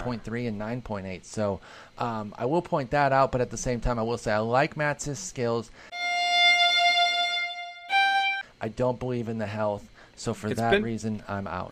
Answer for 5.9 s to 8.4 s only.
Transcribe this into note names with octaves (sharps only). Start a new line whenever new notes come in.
F5
G5